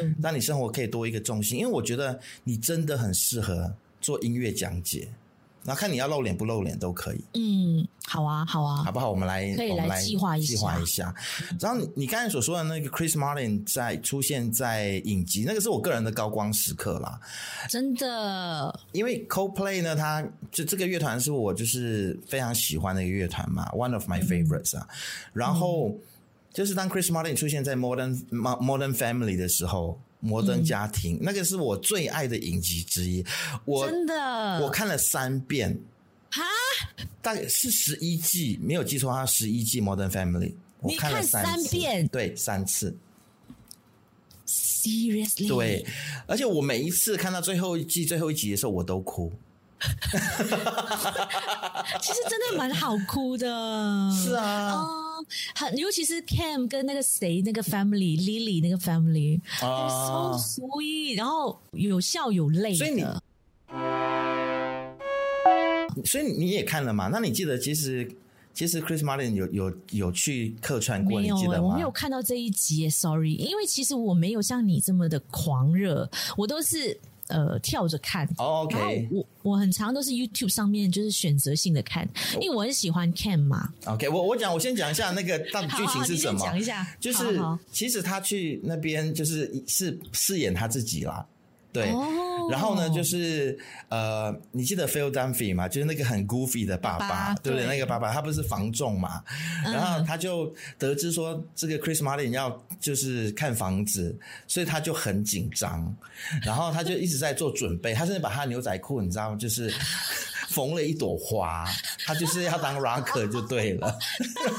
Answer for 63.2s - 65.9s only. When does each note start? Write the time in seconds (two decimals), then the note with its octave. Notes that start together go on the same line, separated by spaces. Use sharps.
63.72 C3 E4
65.02 C#5
65.46 E4 F#5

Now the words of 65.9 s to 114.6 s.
所以你也看了嘛？那你记得其实 其实 Chris Martin 有有有去客串过，没有、欸？你记得吗？我没有看到这一集，sorry，因为其实我没有像你这么的狂热，我都是。呃，跳着看。Oh, OK，然后我我很常都是 YouTube 上面就是选择性的看，因为我很喜欢 Cam 嘛。OK，我我讲，我先讲一下那个 到底剧情是什么。讲一下，就是其实他去那边就是是饰演他自己啦。对，oh. 然后呢，就是 呃，你记得 Phil Dunphy 吗？就是那个很 goofy 的爸爸，爸对不对？那个爸爸他不是房仲嘛，嗯、然后他就得知说这个 Chris Martin 要就是看房子，所以他就很紧张，然后他就一直在做准备，他甚至把他牛仔裤你知道吗？就是缝了一朵花，他就是要当 rocker 就对了，